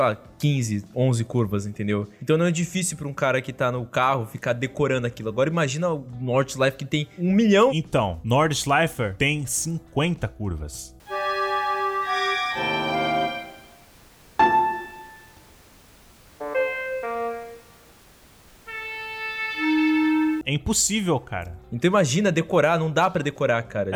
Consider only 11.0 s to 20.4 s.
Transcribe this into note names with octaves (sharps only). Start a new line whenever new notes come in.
G4 D5 G#5
F#5 D6 G#6 A#6
D#2 A2 C3 G5 A5
F5
A5
D3
C5
A#3
A4
D#4